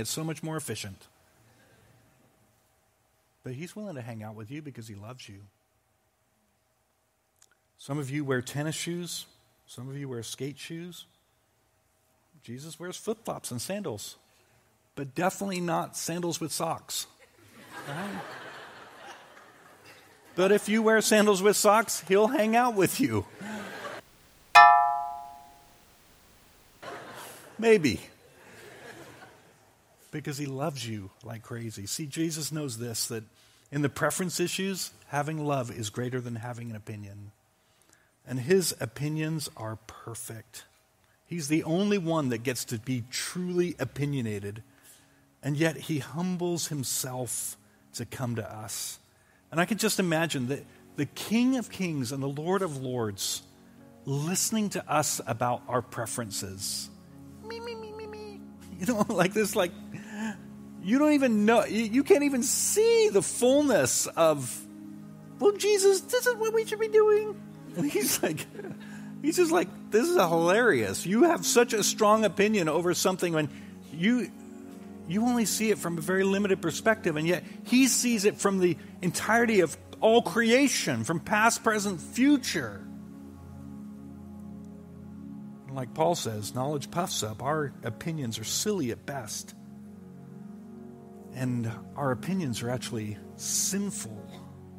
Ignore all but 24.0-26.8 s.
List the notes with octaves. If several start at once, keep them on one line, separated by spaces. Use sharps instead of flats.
F5 G#5 B5 D6 E6 A6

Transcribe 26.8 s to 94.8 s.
Maybe. Because he loves you like crazy. See, Jesus knows this that in the preference issues, having love is greater than having an opinion. And his opinions are perfect. He's the only one that gets to be truly opinionated and yet he humbles himself to come to us. And I can just imagine that the King of Kings and the Lord of Lords listening to us about our preferences. Me, me, me, me, me. You know, like this, like, you don't even know, you, you can't even see the fullness of, well, Jesus, this is what we should be doing. And he's like, he's just like, this is hilarious. You have such a strong opinion over something when you you only see it from a very limited perspective, and yet he sees it from the entirety of all creation, from past, present, future. And like Paul says, knowledge puffs up. Our opinions are silly at best. And our opinions are actually sinful